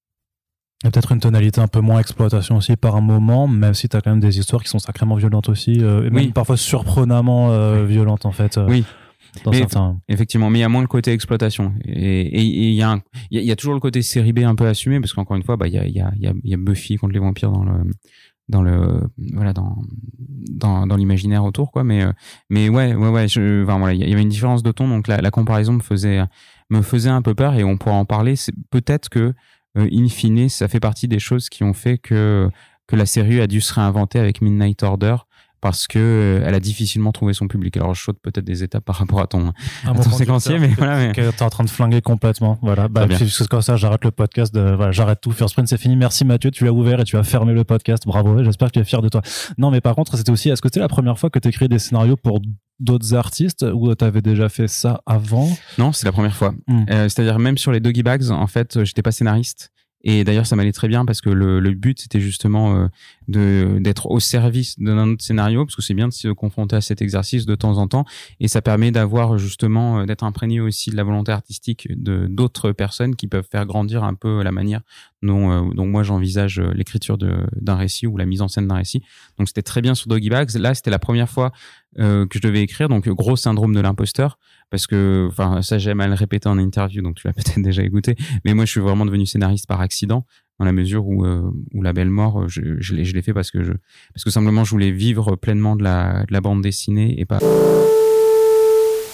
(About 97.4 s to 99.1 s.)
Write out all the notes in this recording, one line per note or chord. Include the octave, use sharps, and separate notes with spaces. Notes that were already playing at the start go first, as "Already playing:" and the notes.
Already playing: C#3 E3 G3 A4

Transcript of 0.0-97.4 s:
Il y a peut-être une tonalité un peu moins exploitation aussi par un moment, même si tu as quand même des histoires qui sont sacrément violentes aussi, et même parfois surprenamment violentes en fait. Oui effectivement, mais il y a moins le côté exploitation. Et il y, a il y, a toujours le côté série B un peu assumé, parce qu'encore une fois, bah, il y a, y, a, y a Buffy contre les vampires dans le dans le voilà dans dans, dans l'imaginaire autour quoi mais mais ouais ouais ouais je, enfin voilà il y avait une différence de ton donc la, la comparaison me faisait me faisait un peu peur et on pourra en parler c'est peut-être que euh, in fine ça fait partie des choses qui ont fait que que la série a dû se réinventer avec Midnight Order parce que euh, elle a difficilement trouvé son public. Alors je saute peut-être des étapes par rapport à ton, Un à ton séquencier, mais voilà. Mais... que t'es en train de flinguer complètement. Voilà. Bah, c'est comme ça, j'arrête le podcast. De, voilà, j'arrête tout. First Print, c'est fini. Merci Mathieu. Tu l'as ouvert et tu as fermé le podcast. Bravo. J'espère que tu es fier de toi. Non, mais par contre, c'était aussi, est-ce que c'était la première fois que tu écris des scénarios pour d'autres artistes ou t'avais déjà fait ça avant? Non, c'est la première fois. Hmm. Euh, C'est-à-dire même sur les Doggy Bags, en fait, j'étais pas scénariste. Et d'ailleurs, ça m'allait très bien parce que le, le but, c'était justement euh, d'être au service d'un autre scénario, parce que c'est bien de se confronter à cet exercice de temps en temps, et ça permet d'avoir justement euh, d'être imprégné aussi de la volonté artistique de d'autres personnes qui peuvent faire grandir un peu la manière dont, euh, dont moi j'envisage euh, l'écriture d'un récit ou la mise en scène d'un récit. Donc c'était très bien sur Doggy Bags. Là, c'était la première fois euh, que je devais écrire, donc gros syndrome de l'imposteur, parce que, enfin, ça j'aime à le répéter en interview, donc tu l'as peut-être déjà écouté, mais moi je suis vraiment devenu scénariste par accident, dans la mesure où, euh, où la belle mort, je, je l'ai fait parce que je, parce que simplement je voulais vivre pleinement de la, de la bande dessinée et pas